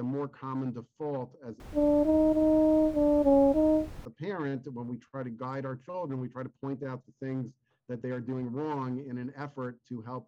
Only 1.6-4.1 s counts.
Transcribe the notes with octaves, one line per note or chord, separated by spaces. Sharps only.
D4
D#4
D#4
D4
C#4
D#4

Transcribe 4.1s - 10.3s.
a parent when we try to guide our children, we try to point out the things that they are doing wrong in an effort to help